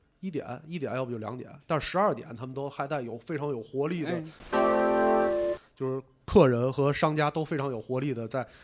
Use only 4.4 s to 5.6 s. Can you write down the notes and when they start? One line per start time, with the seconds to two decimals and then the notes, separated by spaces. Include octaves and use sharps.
4.53 A3 C4 F4 G4 D5